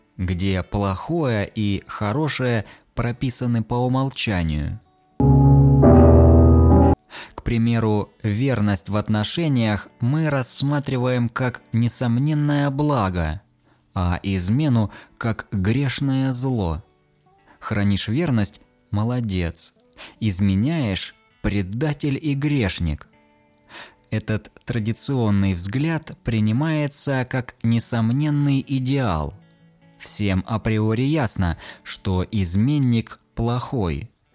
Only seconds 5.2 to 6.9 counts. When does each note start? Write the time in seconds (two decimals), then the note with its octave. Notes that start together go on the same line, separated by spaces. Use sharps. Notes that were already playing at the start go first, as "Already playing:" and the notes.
Already playing: C#2 B2 G#3 C#4
5.82 E2 B2 A#3 E4 G4
6.70 E3 G3 C#4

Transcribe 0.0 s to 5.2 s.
где плохое и хорошее прописаны по умолчанию.